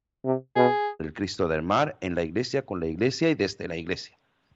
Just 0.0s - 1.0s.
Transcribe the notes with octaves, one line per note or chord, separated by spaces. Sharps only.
C3
B2 G#4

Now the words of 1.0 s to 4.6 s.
el Cristo del Mar en la iglesia, con la iglesia y desde la iglesia.